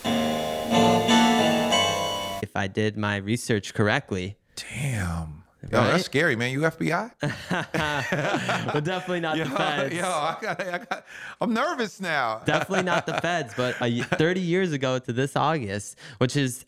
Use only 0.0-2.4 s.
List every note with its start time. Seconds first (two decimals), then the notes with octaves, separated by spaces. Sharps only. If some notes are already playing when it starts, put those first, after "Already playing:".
0.05 D#2 G#2 C3
0.71 A1 D#2 D3 F3 D4
1.08 A#3 B3 D4 E4 F#4 A4
1.38 G#2 D#3 E3
1.71 G2 C5 B5 C#6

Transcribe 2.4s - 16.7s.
if I did my research correctly. Damn. Yo, Right? that's scary, man. You FBI? but definitely not yo, the feds. yo, I got, I got, I'm nervous now. definitely not the feds, but a, y- 30 years ago to this August, which is